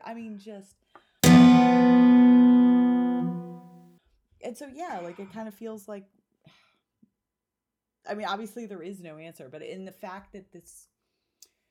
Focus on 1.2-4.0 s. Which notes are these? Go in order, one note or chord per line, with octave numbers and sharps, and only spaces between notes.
F3 B3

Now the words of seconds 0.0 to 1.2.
I mean, just